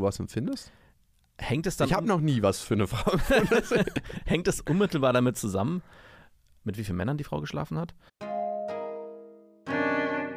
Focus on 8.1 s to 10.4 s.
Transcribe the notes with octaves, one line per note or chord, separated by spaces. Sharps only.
G#3 F4
E4 G#4 A#4
F#2 C3 D#3 C#4 D4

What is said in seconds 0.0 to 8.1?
was empfindest? hängt es dann ich habe noch nie was für eine Frau. hängt es unmittelbar damit zusammen, mit wie vielen Männern die Frau geschlafen hat?